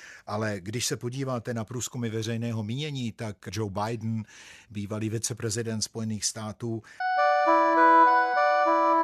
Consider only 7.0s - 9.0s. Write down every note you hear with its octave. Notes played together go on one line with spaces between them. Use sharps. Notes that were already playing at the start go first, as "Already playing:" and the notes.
Already playing: F#5
D5
E4
B4
F#5
D5
E4